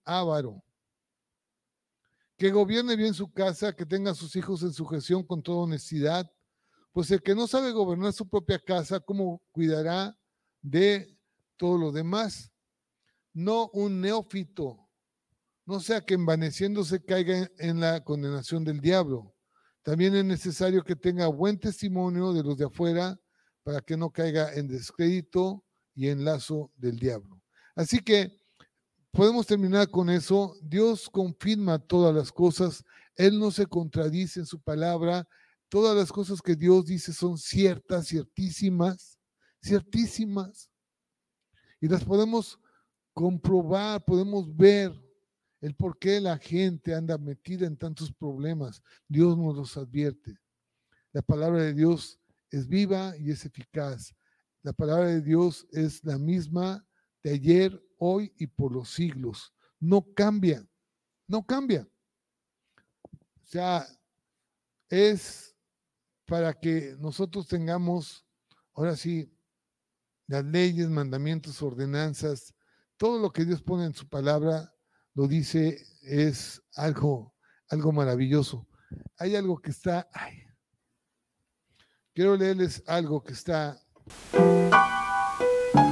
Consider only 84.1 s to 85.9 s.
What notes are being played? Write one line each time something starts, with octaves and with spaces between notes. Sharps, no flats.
F3 G4 B4
G5 B5 C#6 D6 F#6
B4
D2 G#5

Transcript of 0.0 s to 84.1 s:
avaro. Que gobierne bien su casa, que tenga a sus hijos en sujeción con toda honestidad, pues el que no sabe gobernar su propia casa, ¿cómo cuidará de todo lo demás? No un neófito, no sea que envaneciéndose caiga en la condenación del diablo. También es necesario que tenga buen testimonio de los de afuera para que no caiga en descrédito y en lazo del diablo. Así que podemos terminar con eso. Dios confirma todas las cosas. Él no se contradice en su palabra. Todas las cosas que Dios dice son ciertas, ciertísimas, ciertísimas. Y las podemos comprobar, podemos ver el por qué la gente anda metida en tantos problemas. Dios nos los advierte. La palabra de Dios es viva y es eficaz. La palabra de Dios es la misma de ayer, hoy y por los siglos. No cambia, no cambia. O sea, es para que nosotros tengamos, ahora sí, las leyes, mandamientos, ordenanzas, todo lo que Dios pone en su palabra, lo dice, es algo, algo maravilloso. Hay algo que está, quiero leerles algo que está,